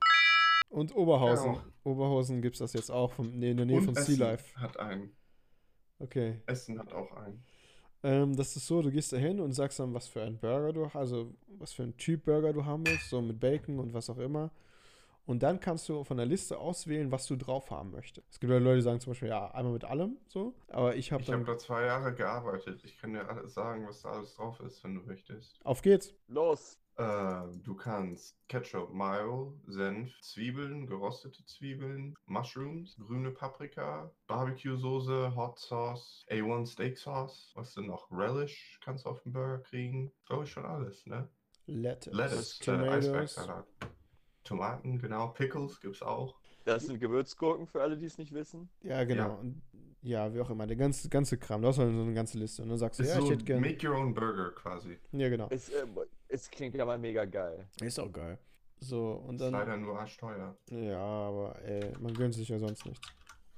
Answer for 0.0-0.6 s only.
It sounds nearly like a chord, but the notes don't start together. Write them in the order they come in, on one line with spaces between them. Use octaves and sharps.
E6 B6 G#6 D7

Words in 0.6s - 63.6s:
Und Oberhausen. Ja. Oberhausen gibt's das jetzt auch vom, nee, in der Nähe von Sea Essen Life. hat einen. Okay. Essen hat auch einen. Ähm, das ist so, du gehst da hin und sagst dann, was für einen Burger du, also was für einen Typ Burger du haben willst, so mit Bacon und was auch immer. Und dann kannst du von der Liste auswählen, was du drauf haben möchtest. Es gibt ja Leute, die sagen zum Beispiel, ja, einmal mit allem, so. Aber ich habe Ich habe da zwei Jahre gearbeitet. Ich kann dir alles sagen, was da alles drauf ist, wenn du möchtest. auf geht's. Los. Äh, du kannst Ketchup, Mayo, Senf, Zwiebeln, geröstete Zwiebeln, Mushrooms, grüne Paprika, Barbecue-Soße, Hot Sauce, A1 Steak Sauce. Was denn noch? Relish kannst du auf den Burger kriegen. Glaube ich schon alles, ne? Lettuce, Lettuce, äh, Tomatoes. Eisbergsalat. Tomaten, genau. Pickles gibt's auch. Das sind Gewürzgurken für alle, die es nicht wissen. Ja, genau. Ja. Und, ja, wie auch immer. Der ganze, ganze Kram. Du hast halt so eine ganze Liste. Und dann sagst du, Ist ja, ich so hätte gerne. Make Your Own Burger quasi. Ja, genau. Es, äh, es klingt ja mal mega geil. Ist auch geil. So, und Ist dann. leider nur arschteuer. Ja, aber ey, man gönnt sich ja sonst nichts.